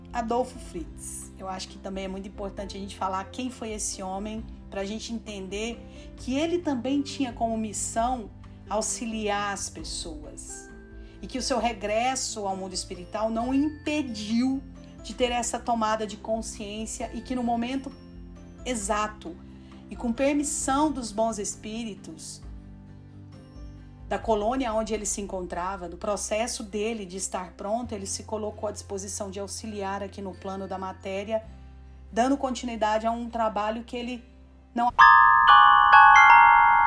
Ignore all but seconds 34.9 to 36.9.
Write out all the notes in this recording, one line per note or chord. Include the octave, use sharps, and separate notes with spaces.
A#5 C6 D6 D#6 G#6 A6
G#5 C#6 D6 F#6 F#7 G7
G#5 A5 C#6 F#6 G#6
F6 C7 G7
A#5